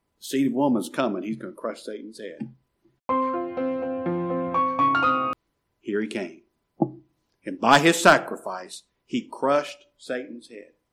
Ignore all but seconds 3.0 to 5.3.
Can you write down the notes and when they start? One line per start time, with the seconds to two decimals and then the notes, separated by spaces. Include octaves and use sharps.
3.09 C4 C6
3.34 F4
3.57 C4
3.82 C4
4.06 F3
4.30 C4
4.54 C4 C#6
4.79 C#3 C#6
4.95 F6
5.02 C4 D#6